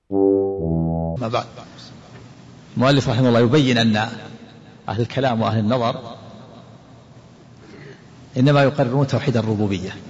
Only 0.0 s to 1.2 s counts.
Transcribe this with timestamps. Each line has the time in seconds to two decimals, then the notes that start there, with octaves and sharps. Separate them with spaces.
0.11 G2
0.59 E2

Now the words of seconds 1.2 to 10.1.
أما بعد المؤلف رحمه الله يبين أن أهل الكلام وأهل النظر إنما يقررون توحيد الربوبية